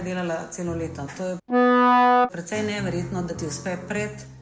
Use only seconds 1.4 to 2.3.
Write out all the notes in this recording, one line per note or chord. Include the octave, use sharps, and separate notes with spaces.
B3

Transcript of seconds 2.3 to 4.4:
precej neverjetno, da ti uspe pred